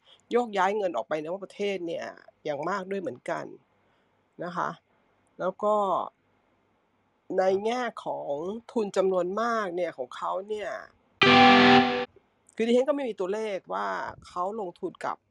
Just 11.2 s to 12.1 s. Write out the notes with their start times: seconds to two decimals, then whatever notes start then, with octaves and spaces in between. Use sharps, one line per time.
11.23 B3 G4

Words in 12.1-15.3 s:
คือดิฉันก็ไม่มีตัวเลขว่าเขาลงทุนกับ